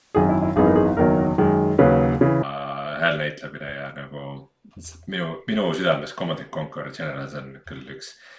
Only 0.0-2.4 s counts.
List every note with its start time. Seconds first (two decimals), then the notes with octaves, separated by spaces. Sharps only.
0.15 G#1 F#2 D#3 G#4
0.29 E4
0.42 E4
0.56 G#1 F#2 E3 B3 D#4 G#4
0.66 A#4
0.76 G#4
0.97 F#1 E2 D#3 F#3 A#4
1.38 F#2 D#3 G#3
1.78 D#2 C#3 F#3 B4
2.21 C#3 E3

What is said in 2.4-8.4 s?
häälnäitlemine ja nagu minu, minu südames Command and Conquer Generals on küll üks